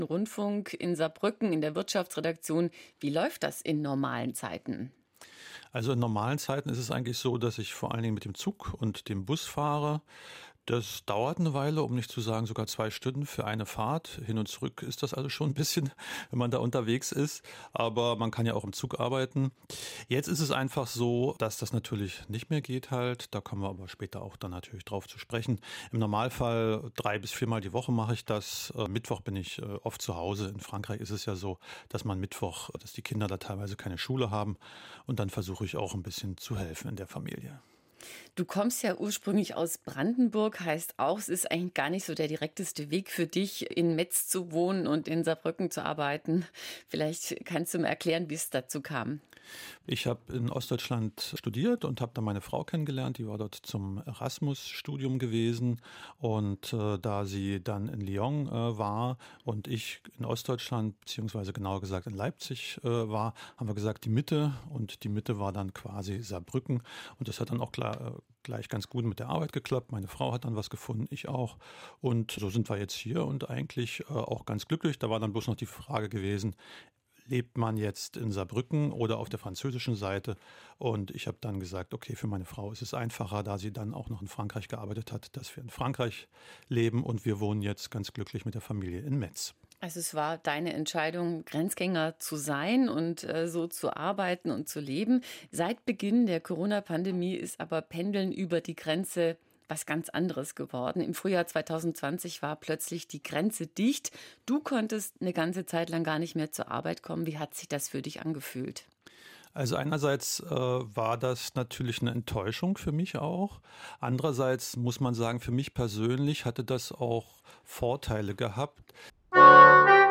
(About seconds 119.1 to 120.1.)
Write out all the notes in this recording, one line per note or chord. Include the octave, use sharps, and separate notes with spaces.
D2 D3 F#3 F#4
G4